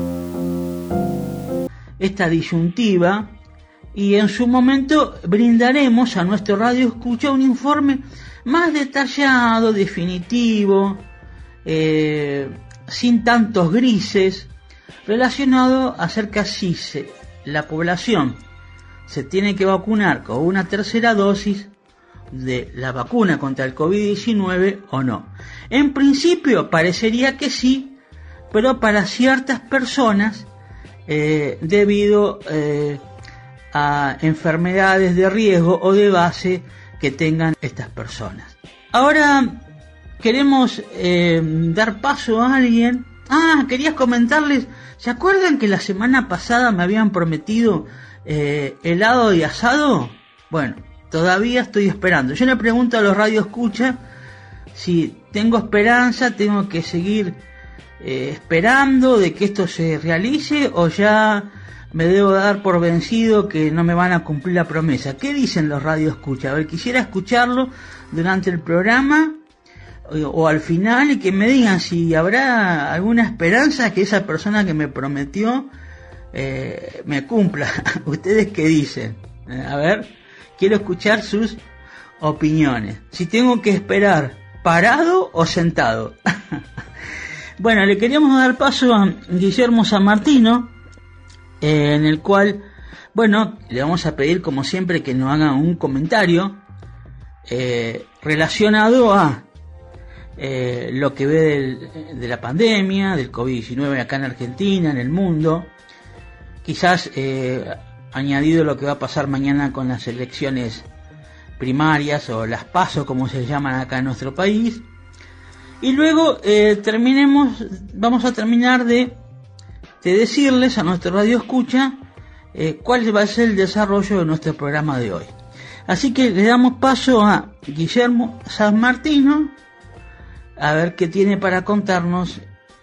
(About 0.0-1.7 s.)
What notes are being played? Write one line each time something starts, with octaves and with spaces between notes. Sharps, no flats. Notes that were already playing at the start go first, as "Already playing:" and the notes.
Already playing: F2 F3 C4
F2 F3 C4
G1 G2 F3 C4 F5
F3 C4